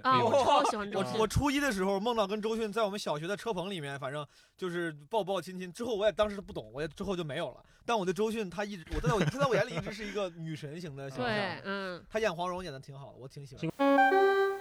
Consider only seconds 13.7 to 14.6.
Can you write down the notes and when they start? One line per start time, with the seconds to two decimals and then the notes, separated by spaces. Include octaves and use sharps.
13.80 C#4
13.98 G5
14.12 G4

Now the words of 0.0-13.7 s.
啊，哎呦我超喜欢周迅。我我初一的时候梦到跟周迅在我们小学的车棚里面，反正就是抱抱亲亲。之后我也当时不懂，我也之后就没有了。但我对周迅，她一直我在我她在我眼里一直是一个女神型的形对象。，嗯，她演黄蓉演的挺好的，我挺喜欢星。